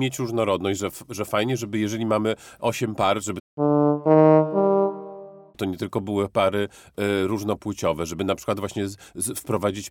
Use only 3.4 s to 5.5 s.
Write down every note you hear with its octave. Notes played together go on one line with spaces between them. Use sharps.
D3
D#3
G3